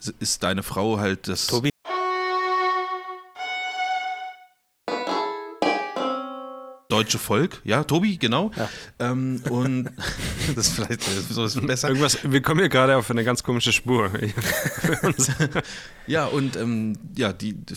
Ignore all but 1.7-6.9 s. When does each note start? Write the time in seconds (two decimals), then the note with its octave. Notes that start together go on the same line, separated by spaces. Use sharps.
1.86 F#4
3.37 F#5
4.88 B3
5.07 E4 G#4 A4
5.62 G4 G#4 G5 G#5
5.96 C4 C#4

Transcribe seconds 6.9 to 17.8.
deutsche Volk. Ja, Tobi, genau. Ja. Ähm, und das ist vielleicht so ist besser. Irgendwas, wir kommen hier gerade auf eine ganz komische Spur. Ja, und ähm, ja, die,